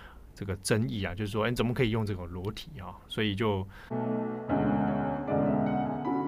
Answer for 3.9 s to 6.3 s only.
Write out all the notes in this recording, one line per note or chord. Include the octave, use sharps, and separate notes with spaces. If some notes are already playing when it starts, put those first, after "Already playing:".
Already playing: B1 B2 A3
E1 D2 D3 G#3 C#4 C#5
C#5
E1 D2 D3 G#3 C#4 D5
E5
F#5
G#5
D3 F#3 C#4 B5